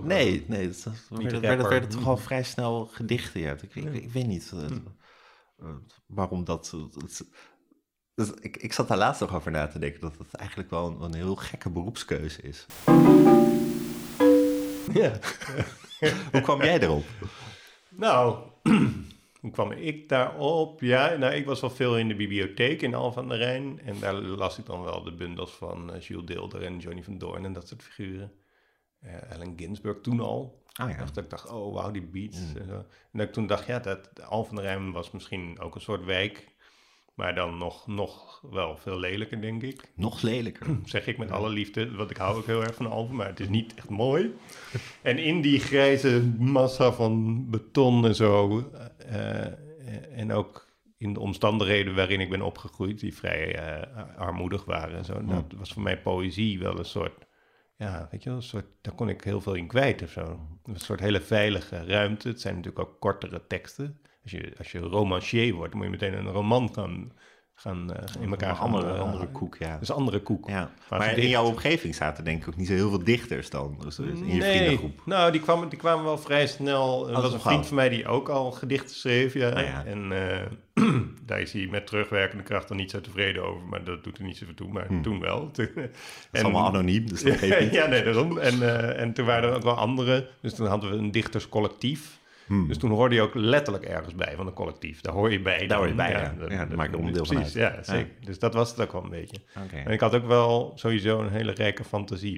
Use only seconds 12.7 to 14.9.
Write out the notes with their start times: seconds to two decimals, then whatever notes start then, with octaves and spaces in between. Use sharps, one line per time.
12.88 D3 D#3 F3 B3 D4 E4
13.05 A3 D4 D#4 F#4 D5
13.25 A#3 F4 D5
14.20 D4 B4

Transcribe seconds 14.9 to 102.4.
Ja. Hoe kwam jij erop? Nou, hoe kwam ik daarop? Ja, nou, ik was wel veel in de bibliotheek in Al van der Rijn. En daar las ik dan wel de bundels van uh, Jules Deelder en Johnny van Doorn en dat soort figuren uh, Allen Ginsberg toen al. Oh, ja. dat ik dacht, oh wauw, die beats. Mm. En, en, dat ik toen dacht, ja, dat Al van der Rijn was misschien ook een soort wijk. Maar dan nog, nog wel veel lelijker, denk ik. Nog lelijker? Zeg ik met alle liefde, want ik hou ook heel erg van Alphen, maar het is niet echt mooi. en in die grijze massa van beton en zo, uh, en ook in de omstandigheden waarin ik ben opgegroeid, die vrij uh, armoedig waren en zo, mm. dat was voor mij poëzie wel een soort ja, weet je wel, een soort, daar kon ik heel veel in kwijt of zo. Een soort hele veilige ruimte. Het zijn natuurlijk ook kortere teksten. Als je, als je romancier wordt, moet je meteen een roman gaan, gaan uh, in elkaar gaan... Andere, uh, andere koek, ja. Dus andere koek. Ja. Maar, in jouw omgeving zaten denk ik ook niet zo heel veel dichters dan, dus in je nee, vriendengroep. nou, die kwamen, die kwamen wel vrij snel. Er was een vriend van mij die ook al gedichten schreef, ja. Ah, ja. En... Uh, daar is hij met terugwerkende kracht dan niet zo tevreden over, maar dat doet er niet zoveel toe. Maar hmm. toen wel. Het is allemaal anoniem, dus dat Ja, nee, daarom. En, uh, en toen waren er ook wel andere. Dus toen hadden we een dichterscollectief. Hmm. Dus toen hoorde je ook letterlijk ergens bij van een collectief. Daar hoor je bij. Daar hoor je bij, ja. ja, dat, maakt onderdeel van uit. Ja, zeker. Dus dat was het ook wel een beetje. Okay. En ik had ook wel sowieso een hele rijke fantasie.